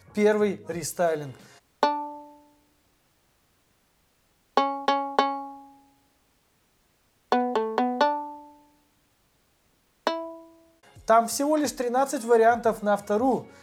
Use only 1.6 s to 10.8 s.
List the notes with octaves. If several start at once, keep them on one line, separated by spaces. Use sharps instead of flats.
D4
C#4
C#4
C#4
B3
A3
B3
D4
E4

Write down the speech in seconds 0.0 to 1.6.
первый рестайлинг.